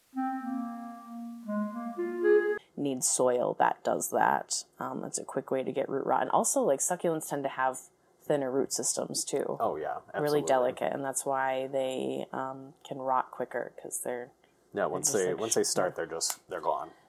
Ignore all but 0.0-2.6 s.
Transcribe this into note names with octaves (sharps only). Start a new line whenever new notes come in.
C4
A#3
G#3
A#3
F4
G#4
G#4